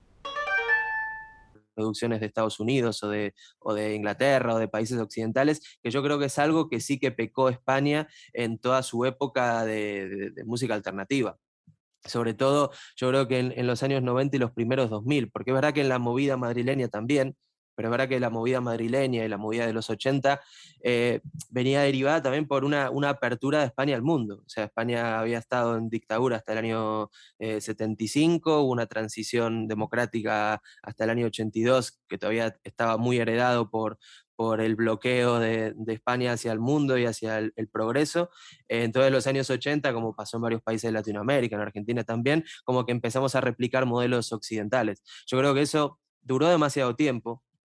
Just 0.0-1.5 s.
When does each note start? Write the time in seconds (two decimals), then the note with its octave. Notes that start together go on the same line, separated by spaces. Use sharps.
0.25 C#5
0.36 D5
0.47 G5
0.58 A#4
0.68 A5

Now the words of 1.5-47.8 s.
producciones de Estados Unidos o de, o de Inglaterra o de países occidentales, que yo creo que es algo que sí que pecó España en toda su época de, música alternativa. Sobre todo yo creo que en, en, los años 90 y los primeros 2000, porque es verdad que en la movida madrileña también, pero es verdad que la movida madrileña y la movida de los 80 eh, venía derivada también por una, una, apertura de España al mundo. O sea, España había estado en dictadura hasta el año eh, 75, hubo una transición democrática hasta el año 82, que todavía estaba muy heredado por, por el bloqueo de, España hacia el mundo y hacia el, progreso. Eh, entonces, los años 80, como pasó en varios países de Latinoamérica, en Argentina también, como que empezamos a replicar modelos occidentales. Yo creo que eso duró demasiado tiempo,